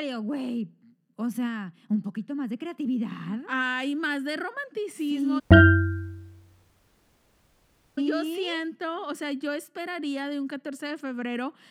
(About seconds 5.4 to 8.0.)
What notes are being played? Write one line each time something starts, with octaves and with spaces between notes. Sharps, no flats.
F#2 E4 F6 G6